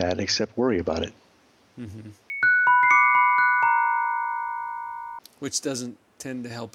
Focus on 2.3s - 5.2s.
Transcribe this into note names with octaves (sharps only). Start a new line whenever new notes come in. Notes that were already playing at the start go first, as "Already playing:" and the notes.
Already playing: C#7
F#6
B5
C7
D6 C#7
B5
F#6
A#5